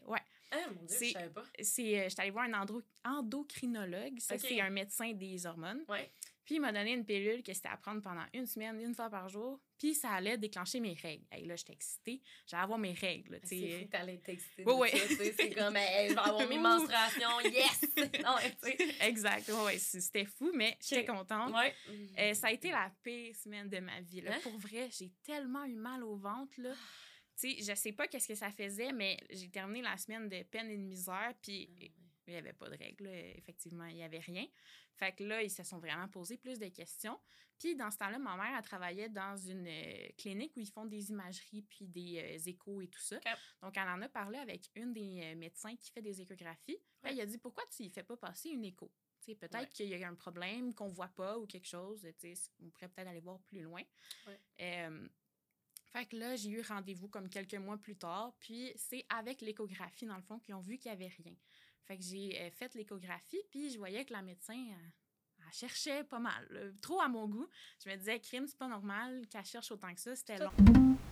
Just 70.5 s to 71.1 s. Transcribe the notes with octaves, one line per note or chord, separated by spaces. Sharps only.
G3
A#3
C4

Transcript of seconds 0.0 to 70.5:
Ouais. Ah, mon Dieu, je savais pas. C'est, euh, j'étais allée voir un endocrinologue. Ça, c'est un médecin des hormones. Ouais. Puis, il m'a donné une pilule que c'était à prendre pendant une semaine, une fois par jour. Puis, ça allait déclencher mes règles. Et là, j'étais excitée. J'allais avoir mes règles. C'est fou que t'allais t'exciter. Oui, oui. C'est comme, je vais avoir mes menstruations. Yes! non, exact. Oui, c'était fou, mais j'étais contente. Ouais. Euh, ça a été la pire semaine de ma vie. Là. Hein? Pour vrai, j'ai tellement eu mal au ventre. Là. Tu sais, je sais pas qu'est-ce que ça faisait, mais j'ai terminé la semaine de peine et de misère, puis ah il n'y avait pas de règles, effectivement, il n'y avait rien. Fait que là, ils se sont vraiment posé plus de questions. Puis dans ce temps-là, ma mère, elle travaillait dans une euh, clinique où ils font des imageries puis des euh, échos et tout ça. Donc, elle en a parlé avec une des euh, médecins qui fait des échographies. Ouais. Elle a dit, pourquoi tu ne fais pas passer une écho? Peut-être qu'il y a un problème qu'on ne voit pas ou quelque chose. On pourrait peut-être aller voir plus loin. Fait que là, j'ai eu rendez-vous comme quelques mois plus tard. Puis c'est avec l'échographie, dans le fond, qu'ils ont vu qu'il n'y avait rien. Fait que j'ai euh, fait l'échographie, puis je voyais que la médecin, elle cherchait pas mal, trop à mon goût. Je me disais, crime, c'est pas normal qu'elle cherche autant que ça, c'était long.